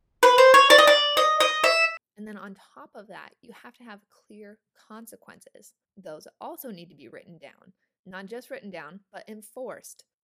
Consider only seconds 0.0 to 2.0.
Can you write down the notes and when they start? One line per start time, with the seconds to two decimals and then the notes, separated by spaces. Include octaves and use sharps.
0.23 B4
0.38 C5
0.54 C#5
0.70 D5
0.78 D#5
0.87 D5
1.17 D#5
1.40 D#5
1.64 E5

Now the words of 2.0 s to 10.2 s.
And then on top of that, you have to have clear consequences those also need to be written down, not just written down, but enforced.